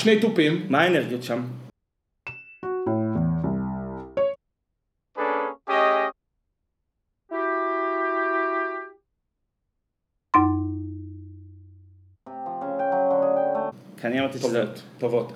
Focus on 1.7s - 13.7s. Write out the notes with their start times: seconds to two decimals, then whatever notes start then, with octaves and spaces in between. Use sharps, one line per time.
2.27 E7
2.63 F#4
2.86 A2
3.15 E2
3.44 C2
4.17 C#5
5.17 A#3 C#4 D4 G#4 A4 B4
5.68 A3 C#4 G4 G#4 D#5
7.31 E4 F#4 G4
10.34 F#2 D#4 C6
12.26 C3
12.46 F3
12.61 C#3
12.79 G5
12.92 F#3
13.10 D3
13.22 G#4
13.36 G5
13.55 A3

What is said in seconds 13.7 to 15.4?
כי אני אמרתי שזה... טובות.